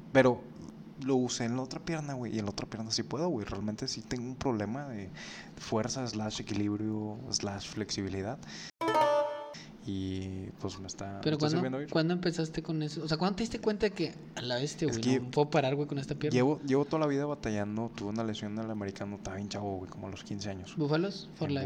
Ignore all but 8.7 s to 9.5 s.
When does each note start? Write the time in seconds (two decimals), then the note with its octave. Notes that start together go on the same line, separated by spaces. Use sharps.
8.81 E4
8.88 A4
8.94 D#4
9.01 D4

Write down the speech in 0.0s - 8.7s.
Pero lo usé en la otra pierna, güey. Y en la otra pierna sí puedo, güey. Realmente sí tengo un problema de fuerza, slash equilibrio, slash flexibilidad.